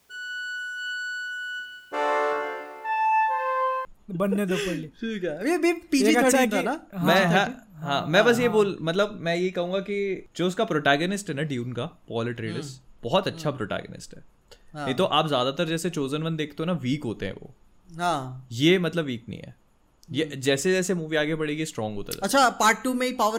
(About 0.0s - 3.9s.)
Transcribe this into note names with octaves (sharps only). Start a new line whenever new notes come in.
F#6
D4 F#4 A4 C5 D5 F5
A5
C5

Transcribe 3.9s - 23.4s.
बनने दो पहले। ठीक है। ये भी पीजी अच्छा था ना? हाँ, मैं हाँ, हाँ मैं बस ये बोल मतलब मैं ये कहूँगा कि जो उसका प्रोटैगनिस्ट है ना ड्यून का पॉल एट्रेडिस बहुत अच्छा प्रोटैगनिस्ट है। हाँ। नहीं तो आप ज़्यादातर जैसे चोजन वन देखते हो ना वीक होते हैं वो। हाँ। ये मतलब वीक नहीं है। ये जैसे जैसे मूवी आगे बढ़ेगी स्ट्रांग होता जाता अच्छा पार्ट टू में ही पावर